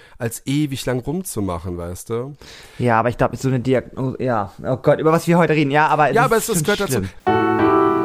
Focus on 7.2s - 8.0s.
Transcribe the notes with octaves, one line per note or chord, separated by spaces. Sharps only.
A2 F#4 A4
A2 E4 G4